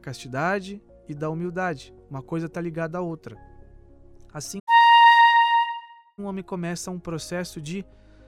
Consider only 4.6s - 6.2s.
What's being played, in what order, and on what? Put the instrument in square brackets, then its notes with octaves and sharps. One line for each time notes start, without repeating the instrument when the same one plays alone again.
[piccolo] A#5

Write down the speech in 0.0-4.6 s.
castidade e da humildade. Uma coisa está ligada à outra. Assim,